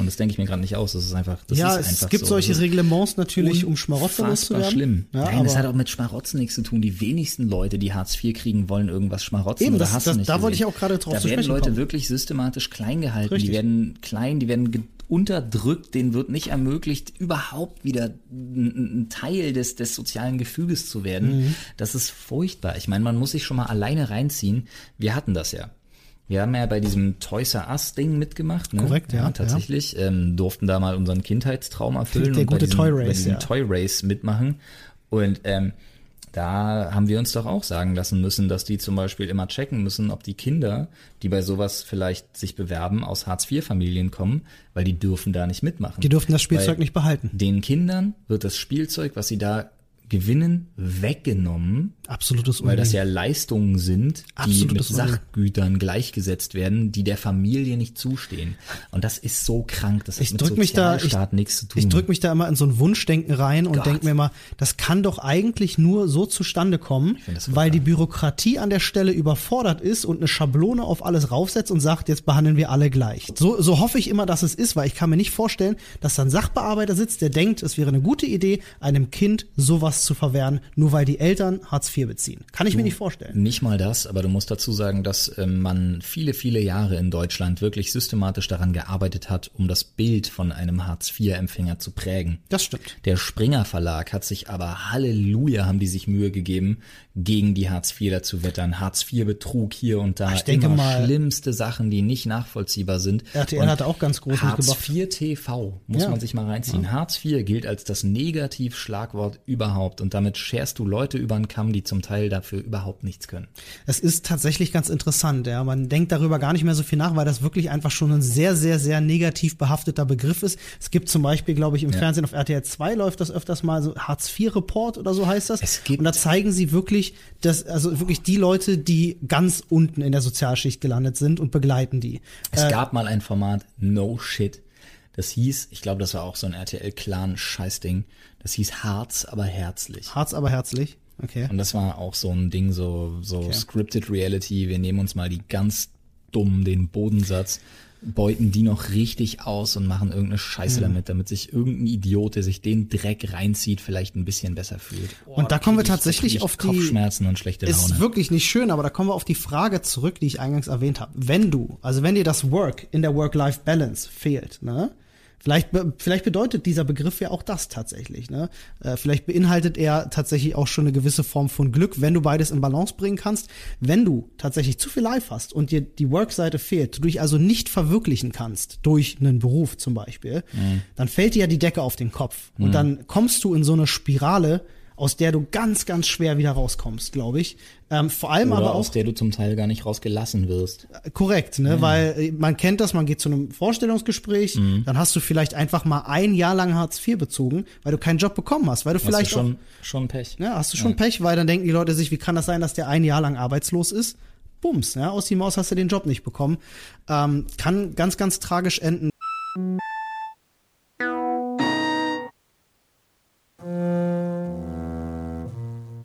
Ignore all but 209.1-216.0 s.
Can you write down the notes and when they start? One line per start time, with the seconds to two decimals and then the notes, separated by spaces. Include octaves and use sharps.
209.21 E6
209.56 F#3
209.79 A5
211.00 B3 E4
211.60 A2 C#3 D#4 A#5
213.63 F3
214.48 E2
215.49 A#2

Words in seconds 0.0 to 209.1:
und das denke ich mir gerade nicht aus. Das ist einfach, das ja, ist es einfach gibt so. solche Reglements natürlich, um Schmarotzer unfassbar loszuwerden. schlimm. Ja, Nein, das hat auch mit Schmarotzen nichts zu tun. Die wenigsten Leute, die Hartz IV kriegen, wollen irgendwas schmarotzen Eben, oder das- hast das- du nicht da wollte gesehen. ich auch gerade drauf Da zu werden sprechen Leute kommen. wirklich systematisch klein gehalten. Richtig. Die werden klein, die werden unterdrückt, denen wird nicht ermöglicht, überhaupt wieder ein, Teil des, des sozialen Gefüges zu werden. Mhm. Das ist furchtbar. Ich meine, man muss sich schon mal alleine reinziehen. Wir hatten das ja. Wir haben ja bei diesem Toys R Us Ding mitgemacht. Ne? Korrekt, ja, tatsächlich. Ähm, durften da mal unseren Kindheitstraum erfüllen Der und bei gute diesem, Toy bei Race, diesem ja. Toy Race mitmachen. Und ähm, da haben wir uns doch auch sagen lassen müssen, dass die zum Beispiel immer checken müssen, ob die Kinder, die bei sowas vielleicht sich bewerben, aus Hartz-IV-Familien kommen, weil die dürfen da nicht mitmachen. Die dürfen das Spielzeug Weil nicht behalten. Den Kindern wird das Spielzeug, was sie da gewinnen, weggenommen, Absolutes weil das ja Leistungen sind, die mit Absolutes Unding. Sachgütern gleichgesetzt werden, die der Familie nicht zustehen. Und das ist so krank, das hat Ich mit drück mich da, ich, nichts zu tun. ich drück mich da immer in so ein Wunschdenken rein und Gott. denk mir immer, das kann doch eigentlich nur so zustande kommen, weil die. Bürokratie an der Stelle überfordert ist und eine Schablone auf alles raufsetzt und sagt, jetzt behandeln wir alle gleich. So, so hoffe ich immer, dass es ist, weil ich kann mir nicht vorstellen, dass da ein Sachbearbeiter sitzt, der denkt, es wäre eine gute Idee, einem Kind sowas zu verwehren, nur weil die Eltern Hartz IV beziehen. Kann ich mir nicht vorstellen. Nicht mal das, aber du musst dazu sagen, dass ähm, man viele, viele Jahre in Deutschland wirklich systematisch daran gearbeitet hat, um das Bild von einem Hartz-IV-Empfänger zu prägen. Das stimmt. Der Springer Verlag hat sich aber, Halleluja, haben die sich Mühe gegeben, gegen die Hartz-IVler zu wettern. Hartz-IV-Betrug hier und da. Ich denke immer mal- schlimmste Sachen, die nicht nachvollziehbar sind. RTL Und hatte auch ganz groß mitgebracht. Hartz-IV TV, muss Ja. man sich mal reinziehen. Hartz-IV gilt als das Negativschlagwort überhaupt und damit scherst du Leute über den Kamm, die zum Teil dafür überhaupt nichts können. Es ist tatsächlich ganz interessant, ja. Man denkt darüber gar nicht mehr so viel nach, weil das wirklich einfach schon ein sehr, sehr, sehr negativ behafteter Begriff ist. Es gibt zum Beispiel, glaube ich, im Ja. Fernsehen auf RTL 2 läuft das öfters mal so Hartz-IV-Report oder so heißt das. Es gibt- Und da zeigen sie wirklich, dass, also wirklich die Leute, die ganz unten in der Sozialschicht gelandet sind und begleiten die. Es Äh, gab mal ein Format, No Shit. Das hieß, ich glaube, das war auch so ein RTL-Clan-Scheißding. Das hieß Harz, aber herzlich. Harz aber herzlich. Okay. Und das war auch so ein Ding, so, so Scripted Reality. Wir nehmen uns mal die ganz dummen, den Bodensatz, beuten die noch richtig aus und machen irgendeine Scheiße damit, damit sich irgendein Idiot, der sich den Dreck reinzieht, vielleicht ein bisschen besser fühlt. Boah, Und da kommen wir tatsächlich auf die- Kopfschmerzen und schlechte Ist Laune. wirklich nicht schön, aber da kommen wir auf die Frage zurück, die ich eingangs erwähnt habe. Wenn du, also wenn dir das Work in der Work-Life-Balance fehlt, ne? Vielleicht, vielleicht bedeutet dieser Begriff ja auch das tatsächlich. Ne? Äh, vielleicht beinhaltet er tatsächlich auch schon eine gewisse Form von Glück, wenn du beides in Balance bringen kannst. Wenn du tatsächlich zu viel Life hast und dir die Work-Seite fehlt, du dich also nicht verwirklichen kannst durch einen Beruf zum Beispiel, dann fällt dir ja die Decke auf den Kopf. Und dann kommst du in so eine Spirale, aus der du ganz, ganz schwer wieder rauskommst, glaube ich. Ähm, vor allem Oder aber aus auch der du zum Teil gar nicht rausgelassen wirst. korrekt, ne? Weil äh, man kennt das, man geht zu einem Vorstellungsgespräch, Mhm. dann hast du vielleicht einfach mal ein Jahr lang Hartz IV bezogen, weil du keinen Job bekommen hast, weil du vielleicht Hast du auch, schon, schon Pech. ja, hast du schon Pech, weil dann denken die Leute sich, wie kann das sein, dass der ein Jahr lang arbeitslos ist? Bums, ja, aus die Maus hast du den Job nicht bekommen. Ähm, kann ganz, ganz tragisch enden.